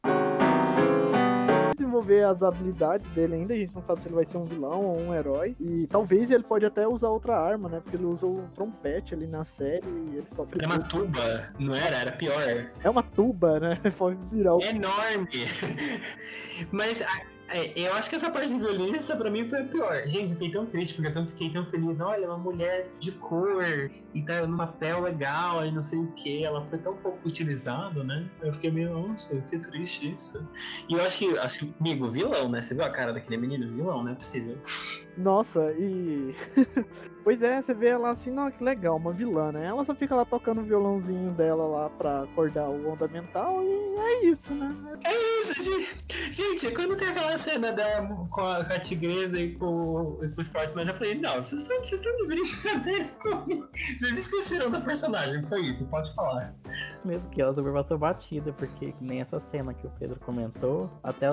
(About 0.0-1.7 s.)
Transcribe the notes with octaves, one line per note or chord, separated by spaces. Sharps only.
C3 D#3 G#3 C#4 F#4
C2 C3 D#3 F#3 B3
C#3 E3 G#3 C4
B2 G3 B3
D#3 F#3 A3 C#4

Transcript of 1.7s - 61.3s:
desenvolver as habilidades dele ainda, a gente não sabe se ele vai ser um vilão ou um herói, e talvez ele pode até usar outra arma, né, porque ele usa o trompete ali na série e ele só... Era uma tuba, não era? Era pior. É uma tuba, né, pode virar o... É enorme! Mas é, eu acho que essa parte do violinista pra mim foi a pior. Gente, eu fiquei tão triste, porque eu fiquei tão feliz. Olha, uma mulher de cor e tá no papel legal e não sei o que. Ela foi tão pouco utilizada, né? Eu fiquei meio, nossa, que triste isso. E eu acho que, acho que, amigo, vilão, né? Você viu a cara daquele menino? Vilão, não é possível. Nossa, e. pois é, você vê ela assim, não, que legal, uma vilã, né? Ela só fica lá tocando o violãozinho dela lá pra acordar o onda mental e é isso, né? É isso, gente. Gente, quando tem aquela cena dela com a, com a tigresa e com, e com os portos, mas eu falei, não, vocês estão, de brincadeira comigo. Vocês esqueceram da personagem, foi isso, pode falar. Mesmo que ela super passou batida, porque nem essa cena que o Pedro comentou, até